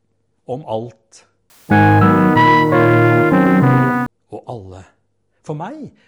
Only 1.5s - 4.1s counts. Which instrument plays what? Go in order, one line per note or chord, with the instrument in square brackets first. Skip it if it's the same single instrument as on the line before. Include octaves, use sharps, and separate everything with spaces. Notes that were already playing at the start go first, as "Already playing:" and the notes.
[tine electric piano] G#2 F#5 [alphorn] D#3 [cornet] G#5
[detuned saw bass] F#3 [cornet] B3 [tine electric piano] E6
[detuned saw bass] A#2 [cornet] B5
[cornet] F4 [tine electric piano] C#5
[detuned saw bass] F#3 [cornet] C4 [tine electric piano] C#4
[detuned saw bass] C3 [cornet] B3